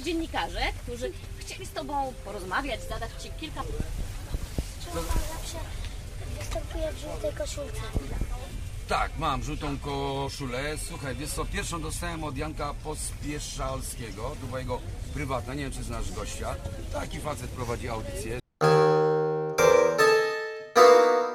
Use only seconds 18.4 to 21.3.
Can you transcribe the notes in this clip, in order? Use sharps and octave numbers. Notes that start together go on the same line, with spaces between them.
D#2 D#3 G#5
E2 A#4 C5 D6
A4 D#5 G#5 A5
A#3 B3 D#4 E4 F#4 F5